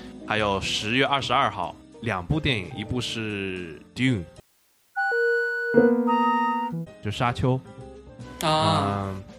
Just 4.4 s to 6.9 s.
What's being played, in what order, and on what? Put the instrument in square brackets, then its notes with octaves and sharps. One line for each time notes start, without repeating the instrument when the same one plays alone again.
[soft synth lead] G5 [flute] F#6
[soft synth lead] A#4
[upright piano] A#3 B3
[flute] A#5 [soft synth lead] D#6
[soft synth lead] E3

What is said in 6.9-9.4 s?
就沙丘，啊，嗯，